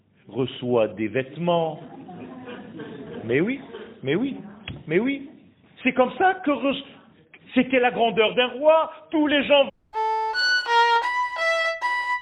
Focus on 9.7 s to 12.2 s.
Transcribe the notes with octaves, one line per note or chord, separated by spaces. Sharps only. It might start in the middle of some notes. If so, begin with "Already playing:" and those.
A4
F#6
A#4
B5
E5
B5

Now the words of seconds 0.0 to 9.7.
reçoit des vêtements. Mais oui, mais oui, mais oui. C'est comme ça que c'était la grandeur d'un roi. Tous les gens